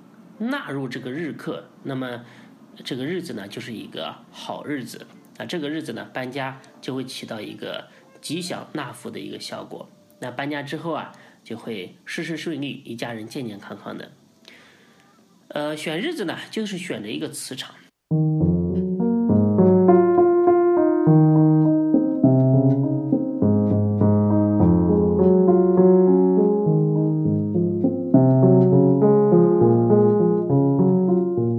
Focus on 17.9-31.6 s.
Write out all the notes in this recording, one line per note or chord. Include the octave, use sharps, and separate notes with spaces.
D#3
F2
F#3
A#3
G#2
F#3
F4
F4
F4
D#4
D#3
D#4
D#4
C4
C3
C#3
D#4
C4
G#2
G#2
G#2
D#4
F2
G#3
F#3
F4
F#3
C#4
G#3
D#3
D#4
G#2
F3
C4
C3
F#3
C#3
G#3
F3
A#2
G#3
F3
C#3
F#3
F4
A#2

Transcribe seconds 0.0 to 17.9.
纳入这个日课，那么这个日子呢就是一个好日子啊。这个日子呢搬家就会起到一个吉祥纳福的一个效果。那搬家之后啊就会事事顺利，一家人健健康康的。呃，选日子呢，就是选择一个磁场。